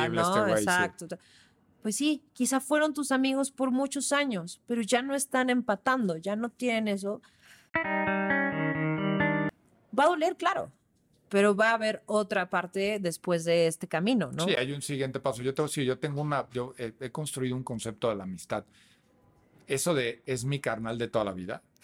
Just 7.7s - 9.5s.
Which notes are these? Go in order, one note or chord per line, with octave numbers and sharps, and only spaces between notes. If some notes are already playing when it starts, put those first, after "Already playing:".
E4
G3 D#4
G3
C#4
D#3
D#3
G3
D#3 D4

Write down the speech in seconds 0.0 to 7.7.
terrible ¿no? este güey, sí. Exacto. Pues sí, quizá fueron tus amigos por muchos años, pero ya no están empatando, ya no tienen eso.